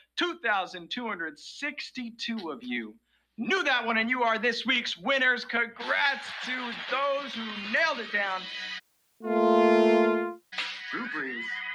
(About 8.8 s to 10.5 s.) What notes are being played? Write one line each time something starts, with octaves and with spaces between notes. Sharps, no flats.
A3 A#3 F4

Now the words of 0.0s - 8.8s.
2,262 of you knew that one, and you are this week's winners. Congrats to those who nailed it down.